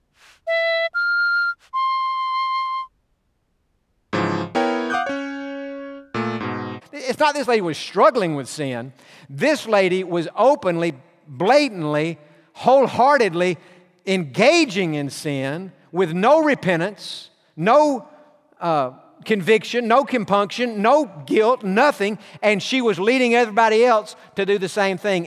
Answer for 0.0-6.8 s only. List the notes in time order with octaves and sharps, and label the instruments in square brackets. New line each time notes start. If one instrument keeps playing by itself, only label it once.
[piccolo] E5
F6
C6
[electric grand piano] G#2 C#3 E3 F3
B3 E4 A#4 C#5 G5
F5 F#5 D6 D#6 F#6 G6
C#4 C#5
A#2 A3
G#2 B2